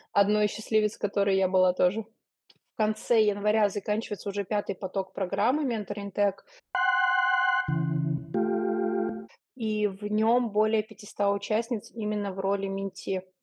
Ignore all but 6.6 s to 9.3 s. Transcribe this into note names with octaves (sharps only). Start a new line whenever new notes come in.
F#5 G5 C6 F#6
C#3 E3
A3 F4 G4